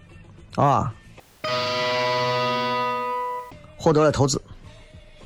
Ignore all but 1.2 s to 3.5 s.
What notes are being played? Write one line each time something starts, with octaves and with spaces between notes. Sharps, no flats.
B4 D#5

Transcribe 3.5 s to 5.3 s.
获得了投资，